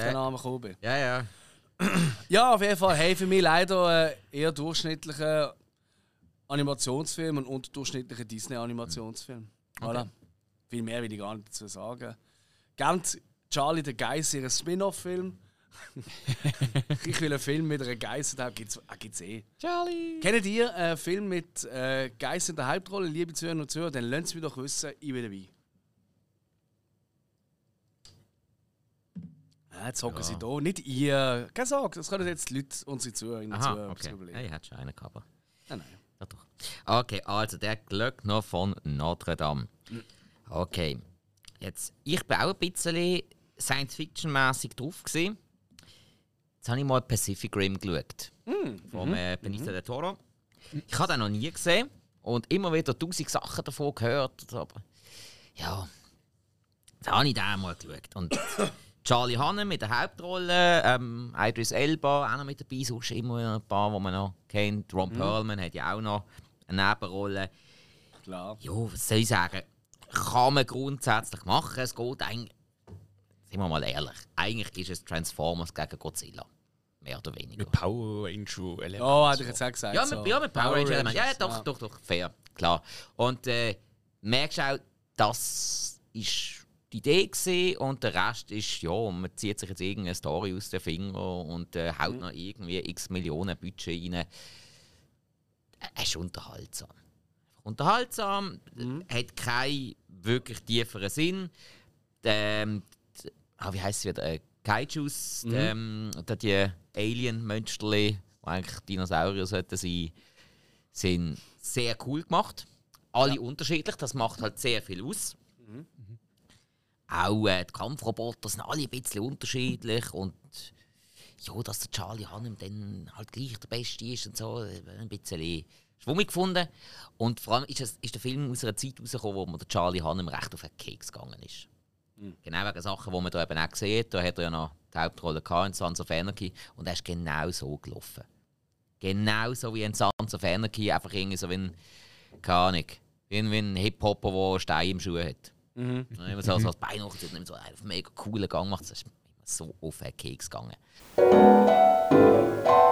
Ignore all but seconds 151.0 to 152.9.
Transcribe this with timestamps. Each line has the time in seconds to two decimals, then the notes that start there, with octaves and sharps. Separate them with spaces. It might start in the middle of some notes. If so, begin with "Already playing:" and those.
151.18 F#4 A#4 B4 C#5
151.32 G#3 B3 A#4 D5 F#5 A5
151.67 E5 F#5
152.11 G#1 A2 F4 G4 A4 B4
152.34 C#5
152.65 B4 E5 F#5 G5 A5 C6